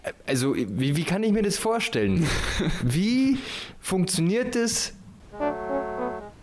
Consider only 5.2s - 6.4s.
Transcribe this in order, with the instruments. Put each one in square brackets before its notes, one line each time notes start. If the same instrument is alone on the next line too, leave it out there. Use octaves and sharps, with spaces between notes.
[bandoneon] G#3
[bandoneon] F#3 A3 [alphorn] D4
[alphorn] C#4
B3
[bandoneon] G#3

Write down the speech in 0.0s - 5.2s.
also wie, wie kann ich mir das vorstellen? wie funktioniert das?